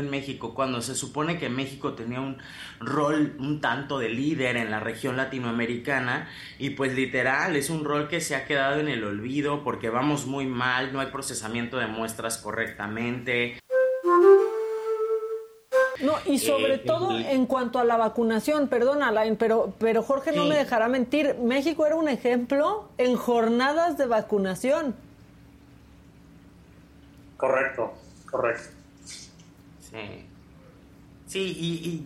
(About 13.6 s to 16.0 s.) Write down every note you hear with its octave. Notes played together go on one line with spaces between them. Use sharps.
C5
F4
G4
A4
C5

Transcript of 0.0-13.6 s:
en México cuando se supone que México tenía un rol un tanto de líder en la región latinoamericana y pues literal es un rol que se ha quedado en el olvido porque vamos muy mal, no hay procesamiento de muestras correctamente.